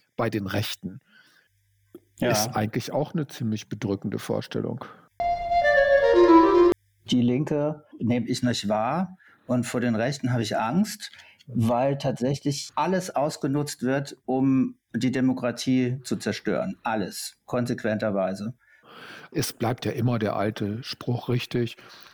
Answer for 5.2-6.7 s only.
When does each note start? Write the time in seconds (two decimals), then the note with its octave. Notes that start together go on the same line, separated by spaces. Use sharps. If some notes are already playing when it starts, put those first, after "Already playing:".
Already playing: F5
5.49 F5
5.62 D5
5.75 C#5
5.88 C#5
6.01 A#4
6.14 F4
6.26 E4
6.41 G4
6.52 F4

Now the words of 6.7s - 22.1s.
Die Linke nehme ich nicht wahr und vor den Rechten habe ich Angst, weil tatsächlich alles ausgenutzt wird, um die Demokratie zu zerstören. Alles, konsequenterweise. Es bleibt ja immer der alte Spruch richtig.